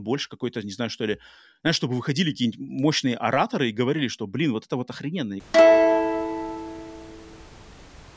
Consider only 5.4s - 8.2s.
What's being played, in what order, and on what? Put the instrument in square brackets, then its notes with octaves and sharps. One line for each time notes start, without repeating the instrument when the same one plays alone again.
[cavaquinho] E4 A4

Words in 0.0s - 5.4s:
больше какой-то, не знаю, что ли, знаешь, чтобы выходили какие-нибудь мощные ораторы и говорили, что, блин, вот это вот охрененная